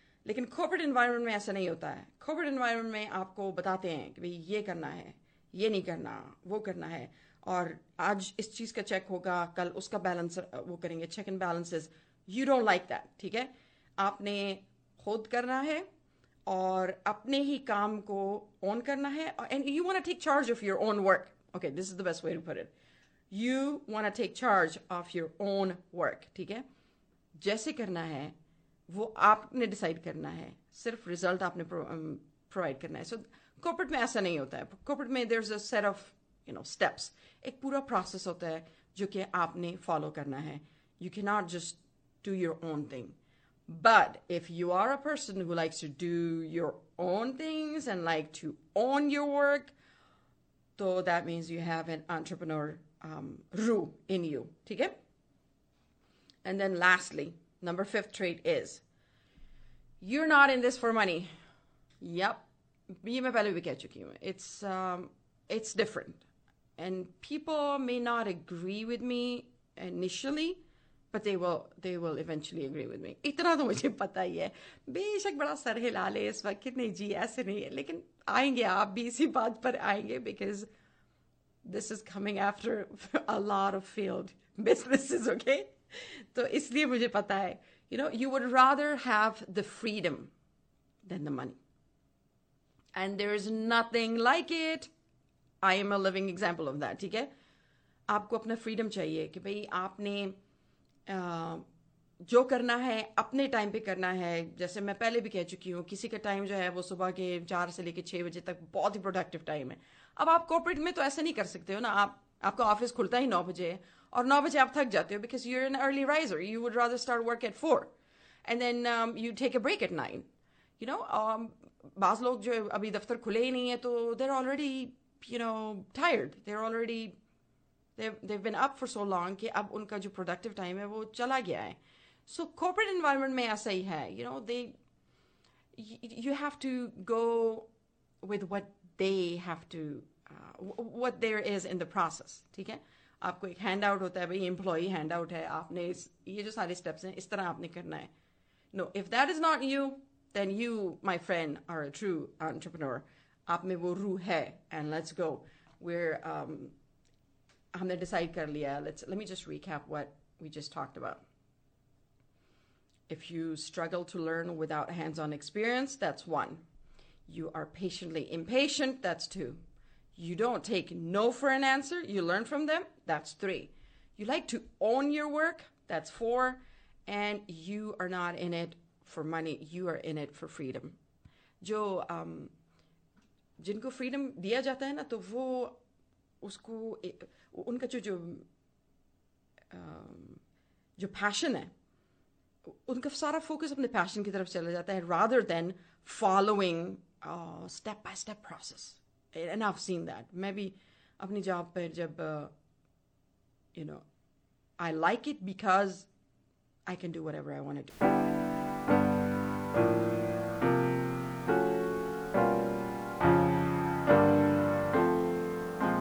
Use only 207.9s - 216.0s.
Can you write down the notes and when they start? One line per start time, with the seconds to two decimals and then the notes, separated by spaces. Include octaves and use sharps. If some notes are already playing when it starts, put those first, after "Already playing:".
208.01 D3 G3 B3 E4 G4
208.88 G2 D3 G3 B3
209.74 A2 F3 A#3 D4
210.61 C3 F3 A#3
211.47 F3 A3 C#4 F#4
212.34 B2 G3 A#3 C#4 F4
213.21 F2 C#3 F3
214.07 G2 D3 G3 A#3 D4
214.93 F3 A3 C4
215.80 A#2 F3 G#3 C4